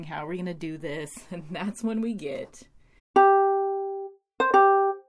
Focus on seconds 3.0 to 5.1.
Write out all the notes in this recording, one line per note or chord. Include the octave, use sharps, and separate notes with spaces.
G4
C5
G4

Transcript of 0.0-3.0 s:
How are we going to do this? And that's when we get